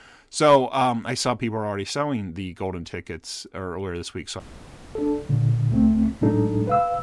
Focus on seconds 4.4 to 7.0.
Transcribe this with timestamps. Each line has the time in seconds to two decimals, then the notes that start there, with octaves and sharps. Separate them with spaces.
4.95 D4 A4
5.29 A#2 D3
5.70 C#2 A3 C4
6.21 A2 F#3 G#3 D4 D#4 A4
6.67 B4 F5 E6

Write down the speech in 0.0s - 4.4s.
So um, I saw people were already selling the golden tickets earlier this week, so